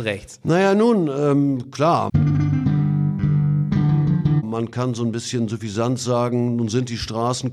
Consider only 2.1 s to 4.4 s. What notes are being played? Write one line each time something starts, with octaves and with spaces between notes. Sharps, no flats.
G2 D3 A#3
D4
C4
D4
C4
G2 D3 G3
G2 D3
G2 D3 G3
E3
F3
D3 E3